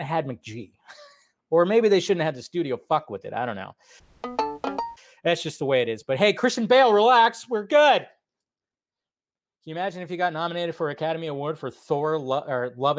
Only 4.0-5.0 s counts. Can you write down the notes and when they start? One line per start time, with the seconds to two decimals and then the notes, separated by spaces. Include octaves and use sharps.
4.24 B3
4.39 D3 A4 A5
4.64 G3 C#4
4.78 A#5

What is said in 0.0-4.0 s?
have had McG. or maybe they shouldn't have had the studio fuck with it. I don't know.